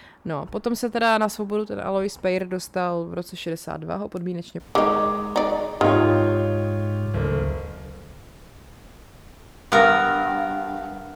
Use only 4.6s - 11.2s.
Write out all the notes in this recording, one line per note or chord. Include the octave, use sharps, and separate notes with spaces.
D#3 G#3 D#4 D6
D#4 D5
G#2 D#3 D#4 F4 G4 C#5
F#1 D2 A3
G2 B3 A#4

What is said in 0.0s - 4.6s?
No, potom se teda na svobodu ten Alois Pejr dostal v roce 62, ho podmínečně